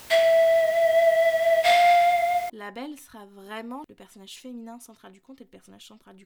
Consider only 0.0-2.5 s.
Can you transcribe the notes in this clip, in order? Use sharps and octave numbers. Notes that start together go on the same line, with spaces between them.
E5
F5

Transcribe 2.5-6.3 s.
La Belle sera vraiment le personnage féminin central du conte et le personnage central du